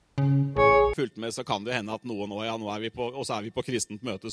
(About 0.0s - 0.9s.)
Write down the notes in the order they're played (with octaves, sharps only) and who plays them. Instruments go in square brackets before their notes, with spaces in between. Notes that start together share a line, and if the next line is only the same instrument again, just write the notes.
[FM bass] C#3
[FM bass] A1 [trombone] G#4 [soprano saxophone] C#5